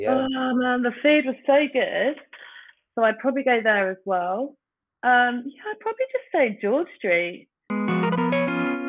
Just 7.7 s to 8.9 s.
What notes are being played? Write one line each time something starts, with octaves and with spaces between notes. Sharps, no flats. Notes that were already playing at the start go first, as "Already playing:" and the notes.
Already playing: G#3 B3
F3 F#4
A#4
B4
B3 A#4
C#5
C#4 F4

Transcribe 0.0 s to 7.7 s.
Yeah. Oh man, the food was so good. So I'd probably go there as well. Um, yeah, I'd probably just say George Street.